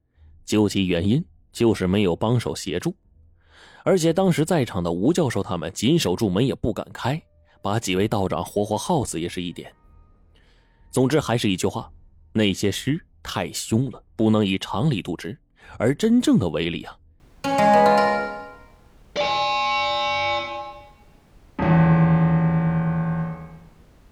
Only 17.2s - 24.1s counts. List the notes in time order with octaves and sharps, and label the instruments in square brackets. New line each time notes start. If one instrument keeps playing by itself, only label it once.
[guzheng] C#4
G#3
B3
F4
A#4
[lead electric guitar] D5 G#5
[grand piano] D#1 E2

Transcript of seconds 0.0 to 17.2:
究其原因，就是没有帮手协助，而且当时在场的吴教授他们紧守住门也不敢开，把几位道长活活耗死也是一点。总之还是一句话，那些尸太凶了，不能以常理度之，而真正的威力啊，